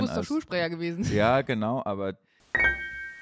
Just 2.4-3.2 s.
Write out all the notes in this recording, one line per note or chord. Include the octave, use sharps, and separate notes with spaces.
G6 A#6 C#7